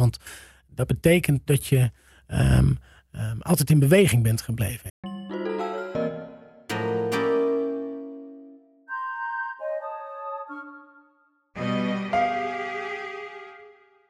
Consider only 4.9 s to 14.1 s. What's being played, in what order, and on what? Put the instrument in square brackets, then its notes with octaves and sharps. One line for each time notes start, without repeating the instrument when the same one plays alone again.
[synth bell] G3 F#7
D#4 F4 F#4 C5
A4 A#5
F#4 A4 F5 G5 A5 E6
C#5 F6
E3 A#3 C4 A#4 D5 D#5
[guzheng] A2 F3 F#3 A#3 D#5
A#3 C#4 E4 G4 D5 D#5
[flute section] A#5 C6 G6
C#5 D#5 G#5
C#5 A5 D#6
D4 C#6 F6
[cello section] B2 G3 D#5
[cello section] G4 G#4 [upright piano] F5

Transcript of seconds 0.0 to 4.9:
Want dat betekent dat je ehm, ehm, altijd in beweging bent gebleven.